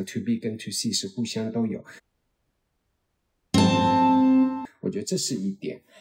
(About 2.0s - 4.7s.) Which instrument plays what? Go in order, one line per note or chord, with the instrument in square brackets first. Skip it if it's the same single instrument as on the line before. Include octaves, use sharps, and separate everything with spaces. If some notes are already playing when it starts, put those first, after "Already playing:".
[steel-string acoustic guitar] C4 A5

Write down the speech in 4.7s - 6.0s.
我觉得这是一点。